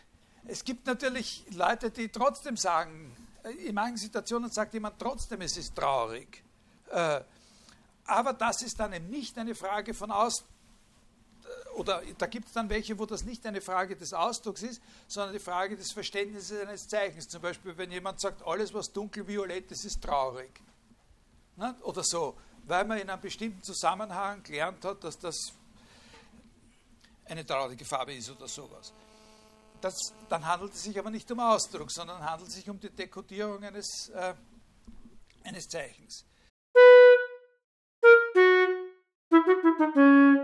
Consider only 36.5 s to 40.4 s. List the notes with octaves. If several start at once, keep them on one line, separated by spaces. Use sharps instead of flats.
B4
A#4
F#4
E4
F#4
E4
D#4
C#4